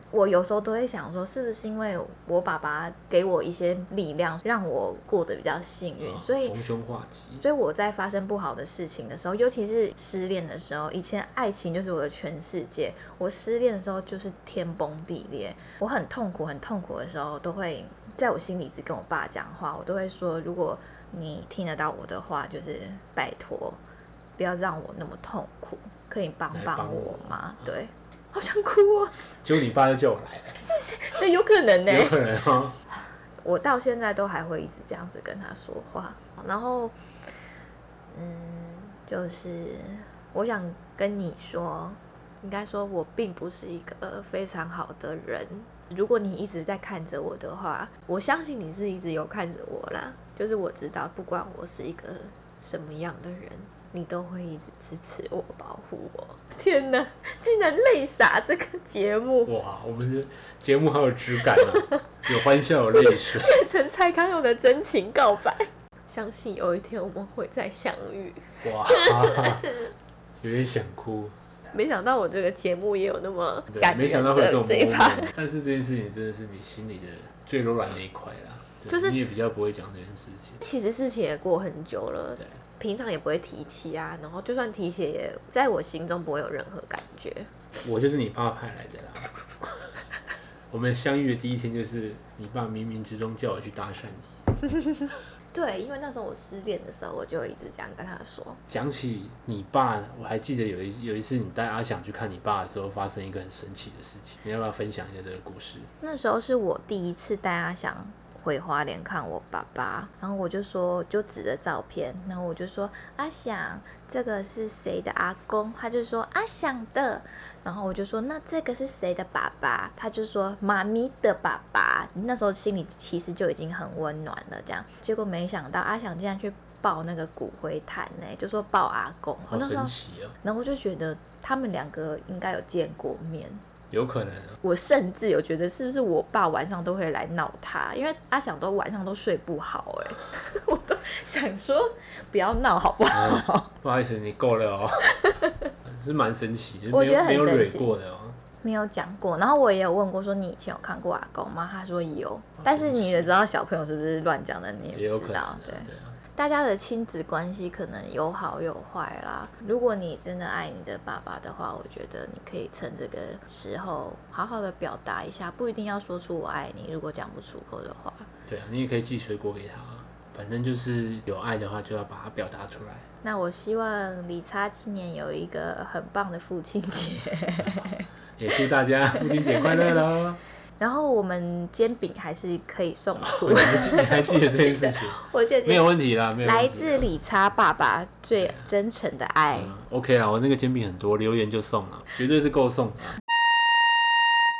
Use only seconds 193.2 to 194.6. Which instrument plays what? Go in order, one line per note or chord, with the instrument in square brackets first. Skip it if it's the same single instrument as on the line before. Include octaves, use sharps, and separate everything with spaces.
[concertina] A#5